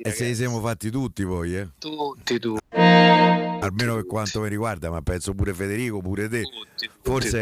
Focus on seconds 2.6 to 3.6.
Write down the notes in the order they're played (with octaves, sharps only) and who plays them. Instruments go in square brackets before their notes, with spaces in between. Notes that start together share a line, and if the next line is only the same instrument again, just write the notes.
[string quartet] F3 A#3 D#4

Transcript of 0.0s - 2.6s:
E se li ragazzi. siamo fatti tutti poi, eh? Tutti, tutti.